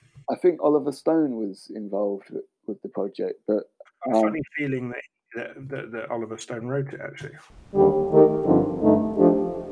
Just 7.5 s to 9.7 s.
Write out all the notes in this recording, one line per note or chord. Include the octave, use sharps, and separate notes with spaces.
D#2 D3 G3
D#3 A3 D#4 G4 A#4
G2 D3 F3 C4 D#4
G2 D3 A3 D#4
F3 A3 D4 G4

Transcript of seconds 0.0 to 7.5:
I think Oliver Stone was involved with, with the project. But Um, funny feeling that, that, that, that Oliver Stone wrote it, actually.